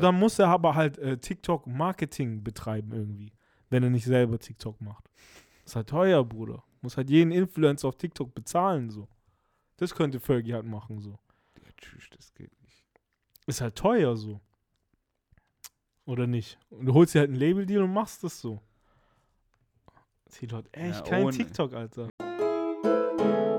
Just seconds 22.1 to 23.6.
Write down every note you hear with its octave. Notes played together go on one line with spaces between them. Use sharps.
F4
E4 G#4
A3 E4 A4 B4 C5
D3 E3 G#3 A3 B3 C#4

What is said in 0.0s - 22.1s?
da muss er aber halt äh, TikTok-Marketing betreiben irgendwie, wenn er nicht selber TikTok macht. ist halt teuer, Bruder. Muss halt jeden Influencer auf TikTok bezahlen, so. Das könnte Fergie halt machen, so. Ja, tschüss, das geht. Ist halt teuer, so. Oder nicht? Und du holst dir halt ein Label-Deal und machst das so. Tilo hat echt Ja, kein ohne- TikTok, Alter.